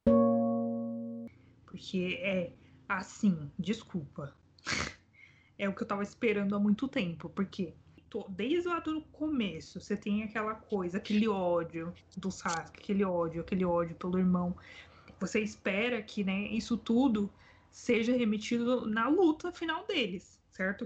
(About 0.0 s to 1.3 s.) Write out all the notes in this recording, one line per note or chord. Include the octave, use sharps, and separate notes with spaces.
A#3 C#5